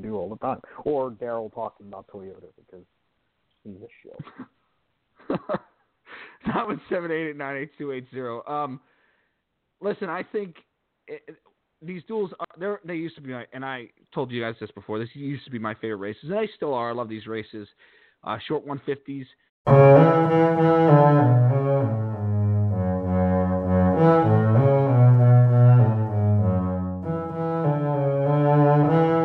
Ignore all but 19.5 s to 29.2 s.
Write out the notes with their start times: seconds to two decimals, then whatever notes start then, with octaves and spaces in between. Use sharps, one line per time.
19.67 C#3
19.97 E3
20.28 E3
20.59 E3
20.90 D3
21.20 B2
21.51 C#3
21.82 A2
22.12 G#2
22.73 F#2
23.04 F#2
23.66 F#2
23.96 E3
24.27 A2
24.58 C#3
24.88 B2
25.19 B2
25.49 B2
25.80 A2
26.11 G#2
26.42 F#2
27.03 E3
27.34 E3
27.64 D3
27.95 C#3
28.26 D3
28.87 E3